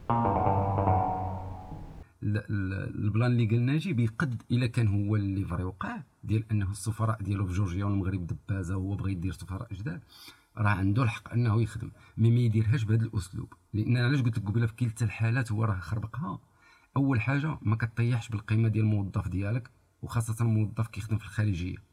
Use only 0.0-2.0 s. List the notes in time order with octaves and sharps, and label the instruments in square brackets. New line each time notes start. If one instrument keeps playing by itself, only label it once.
[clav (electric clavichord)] A#2
G2
F#2
G2
G2
F#2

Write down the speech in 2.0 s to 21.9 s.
ال- ال- ال plan اللي قال ناجي يقد إلا كان هو اللي vrai وقع ديال أنه السفراء ديالو في جورجيا والمغرب دبازة وهو بغى يدير سفراء جداد راه عنده الحق أنه يخدم mais ما يديرهاش بهذا الأسلوب. لأن علاش قلت لك قبيلة في كلتا الحالات هو راه خربقها. أول حاجة ما كطيحش بالقيمة ديال الموظف ديالك وخاصة الموظف كيخدم في الخارجيه